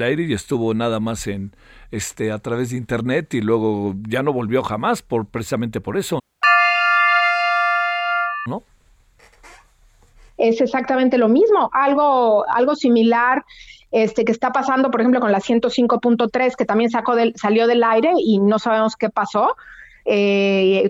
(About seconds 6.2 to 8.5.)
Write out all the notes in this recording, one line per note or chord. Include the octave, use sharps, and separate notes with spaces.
F5 D6 A6 D#7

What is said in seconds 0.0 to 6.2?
aire y estuvo nada más en, este, a través de internet y luego ya no volvió jamás por, precisamente por eso,